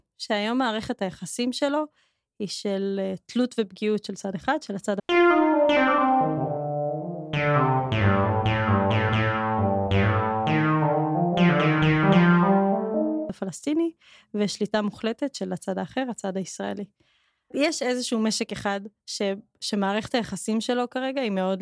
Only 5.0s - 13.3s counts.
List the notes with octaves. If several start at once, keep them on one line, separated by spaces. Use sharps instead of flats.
F4
D#4
D4
D4
C4
D4
C4
D#3
C3
D3
D#3
F3
D#3
D3
C3
A2
G2
A2
A2
G2
A2
A2
G2
G2
A2
D#3
D3
D#3
F3
G3
F3
D3
D#3
D#3
G3
F3
G3
A3
D#4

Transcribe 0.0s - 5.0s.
שהיום מערכת היחסים שלו היא של אה, תלות ופגיעות של צד אחד, של הצד